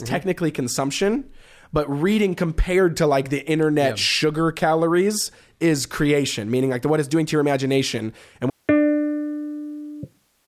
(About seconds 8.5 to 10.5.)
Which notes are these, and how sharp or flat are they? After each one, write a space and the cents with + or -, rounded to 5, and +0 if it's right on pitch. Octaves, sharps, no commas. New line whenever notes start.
D4 +20